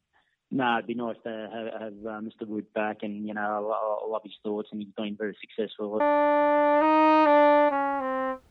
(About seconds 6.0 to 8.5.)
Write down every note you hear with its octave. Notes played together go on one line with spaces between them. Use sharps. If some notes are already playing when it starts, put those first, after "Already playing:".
Already playing: D4
D#4
D4
C#4
C4